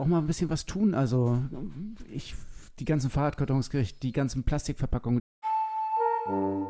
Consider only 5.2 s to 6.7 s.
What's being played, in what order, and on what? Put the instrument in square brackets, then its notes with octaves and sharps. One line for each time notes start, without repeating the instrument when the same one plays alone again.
[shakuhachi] A5
[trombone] A#4
[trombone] G2 [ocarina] D4